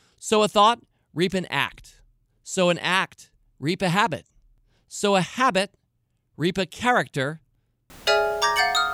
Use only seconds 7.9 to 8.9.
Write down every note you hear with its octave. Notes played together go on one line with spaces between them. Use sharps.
G#4 C#5 D5 E5 G#5 F6
A#5 D6 G6 G#6 A#6
F5 F#5 G6 A6 C#7 F#7
D#6 F6